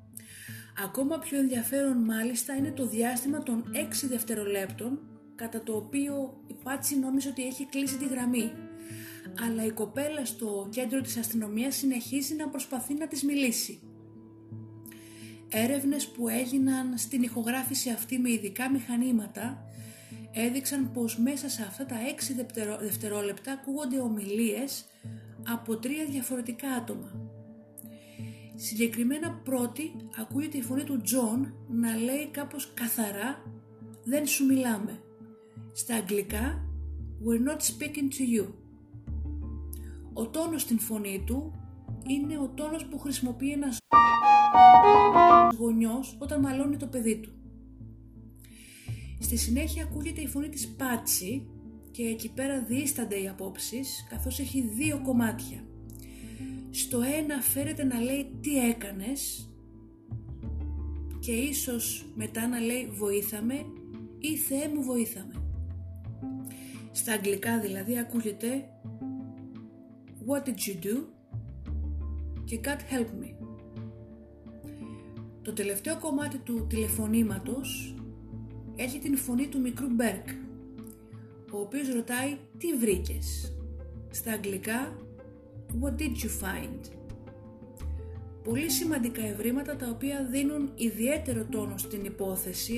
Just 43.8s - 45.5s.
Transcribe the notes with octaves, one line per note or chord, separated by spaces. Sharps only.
A#5 D6
G#5
F#5 A#5
A#5
G#4
B5
F4 B5
D6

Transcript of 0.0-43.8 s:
Ακόμα πιο ενδιαφέρον μάλιστα είναι το διάστημα των 6 δευτερολέπτων κατά το οποίο η Πάτση νόμιζε ότι έχει κλείσει τη γραμμή. Αλλά η κοπέλα στο κέντρο της αστυνομίας συνεχίζει να προσπαθεί να της μιλήσει. Έρευνες που έγιναν στην ηχογράφηση αυτή με ειδικά μηχανήματα έδειξαν πως μέσα σε αυτά τα 6 δευτερόλεπτα ακούγονται ομιλίες από τρία διαφορετικά άτομα. Συγκεκριμένα πρώτη ακούγεται η φωνή του Τζον να λέει κάπως καθαρά «Δεν σου μιλάμε». Στα αγγλικά «We're not speaking to you». Ο τόνος στην φωνή του είναι ο τόνος που χρησιμοποιεί ένας